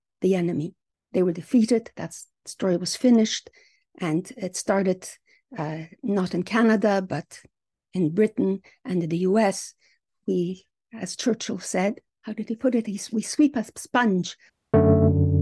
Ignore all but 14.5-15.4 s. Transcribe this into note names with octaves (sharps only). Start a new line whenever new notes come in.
F#2 D3 A3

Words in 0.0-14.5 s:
the enemy. They were defeated. That story was finished, and it started uh, not in Canada but in Britain and in the U.S. We, as Churchill said, how did he put it? He, we sweep a sponge